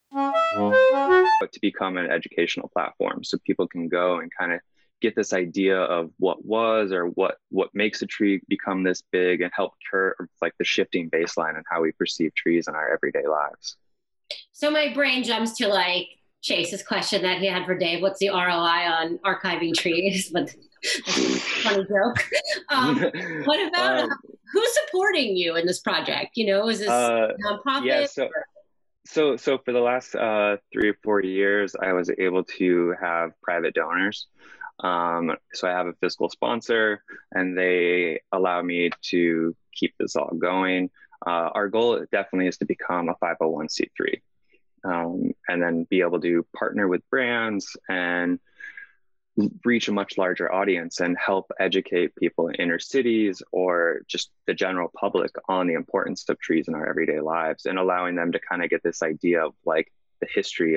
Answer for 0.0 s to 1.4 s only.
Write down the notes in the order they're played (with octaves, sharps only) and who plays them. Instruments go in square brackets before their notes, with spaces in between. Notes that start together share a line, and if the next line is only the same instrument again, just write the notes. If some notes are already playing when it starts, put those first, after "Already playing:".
[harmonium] C#4
E5
G#2
C5
C#4
F#4
A5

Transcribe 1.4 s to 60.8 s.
it to become an educational platform so people can go and kind of get this idea of what was or what what makes a tree become this big and help curve like the shifting baseline and how we perceive trees in our everyday lives so my brain jumps to like chase's question that he had for dave what's the roi on archiving trees but funny joke um, what about um, who's supporting you in this project you know is this uh, nonprofit yeah, so, or? so so for the last uh, three or four years, I was able to have private donors. Um, so I have a fiscal sponsor, and they allow me to keep this all going. Uh, our goal definitely is to become a 501c3, um, and then be able to partner with brands and reach a much larger audience and help educate people in inner cities or just the general public on the importance of trees in our everyday lives and allowing them to kind of get this idea of like the history